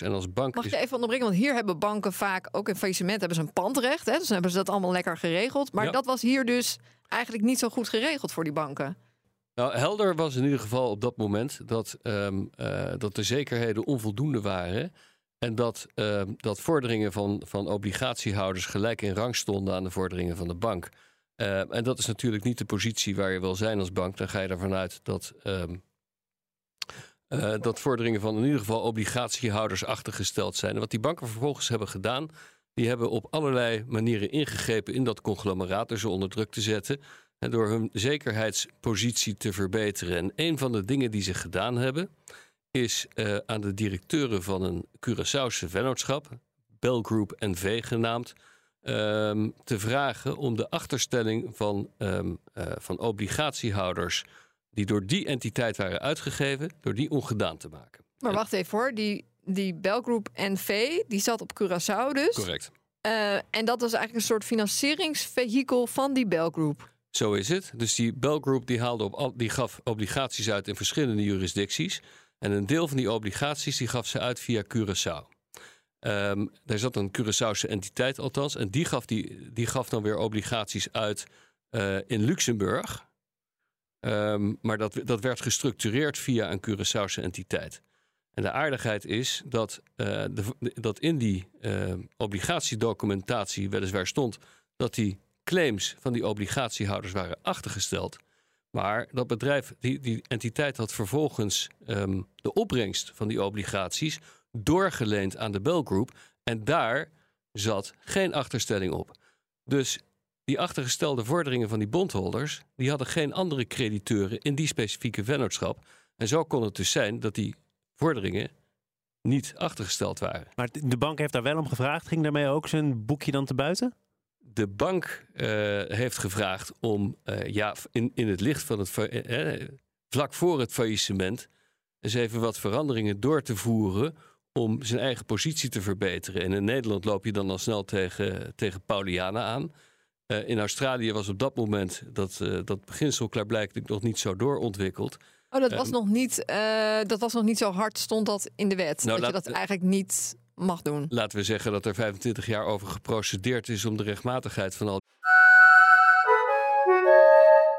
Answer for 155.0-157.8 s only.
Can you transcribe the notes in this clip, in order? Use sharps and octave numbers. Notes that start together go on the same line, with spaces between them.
F#5 E6 F#6 G6
A4 B4 B5 D#6
C#5 G#5
F#4
C#5 D#5 A5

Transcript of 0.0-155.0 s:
En als bank. Mag ik even onderbreken? Want hier hebben banken vaak ook in faillissement hebben ze een pandrecht. Hè? Dus dan hebben ze dat allemaal lekker geregeld. Maar ja. dat was hier dus eigenlijk niet zo goed geregeld voor die banken. Nou, helder was in ieder geval op dat moment dat, um, uh, dat de zekerheden onvoldoende waren. En dat, uh, dat vorderingen van, van obligatiehouders gelijk in rang stonden aan de vorderingen van de bank. Uh, en dat is natuurlijk niet de positie waar je wil zijn als bank. Dan ga je ervan uit dat um, uh, dat vorderingen van in ieder geval obligatiehouders achtergesteld zijn. Wat die banken vervolgens hebben gedaan, die hebben op allerlei manieren ingegrepen in dat conglomeraat door ze onder druk te zetten en door hun zekerheidspositie te verbeteren. En een van de dingen die ze gedaan hebben, is uh, aan de directeuren van een Curaçaose vennootschap, Bell Group NV genaamd, um, te vragen om de achterstelling van, um, uh, van obligatiehouders die door die entiteit waren uitgegeven, door die ongedaan te maken. Maar wacht even hoor, die, die Belgroep NV, die zat op Curaçao dus. Correct. Uh, en dat was eigenlijk een soort financieringsvehikel van die Belgroep. Zo is het. Dus die Belgroep die haalde op al, die gaf obligaties uit in verschillende jurisdicties. En een deel van die obligaties die gaf ze uit via Curaçao. Um, daar zat een Curaçaose entiteit althans. En die gaf, die, die gaf dan weer obligaties uit uh, in Luxemburg. Ehm, maar dat, dat werd gestructureerd via een Curaçaose entiteit. En de aardigheid is dat, uh, de, dat in die uh, obligatiedocumentatie weliswaar stond dat die claims van die obligatiehouders waren achtergesteld. Maar dat bedrijf, die, die entiteit had vervolgens um, de opbrengst van die obligaties doorgeleend aan de Bell Group. En daar zat geen achterstelling op. Dus die achtergestelde vorderingen van die bondholders, die hadden geen andere crediteuren in die specifieke vennootschap. En zo kon het dus zijn dat die vorderingen niet achtergesteld waren. Maar de bank heeft daar wel om gevraagd. Ging daarmee ook zijn boekje dan te buiten? De bank uh, heeft gevraagd om uh, ja, in, in het licht van het uh, vlak voor het faillissement eens even wat veranderingen door te voeren om zijn eigen positie te verbeteren. En in Nederland loop je dan al snel tegen, tegen Pauliana aan. In Australië was op dat moment dat, dat beginsel klaarblijkelijk nog niet zo doorontwikkeld. Oh, dat was, um, nog niet, uh, dat was nog niet zo hard, stond dat in de wet. Nou, dat laat, je dat eigenlijk niet mag doen. Laten we zeggen dat er 25 jaar over geprocedeerd is om de rechtmatigheid van al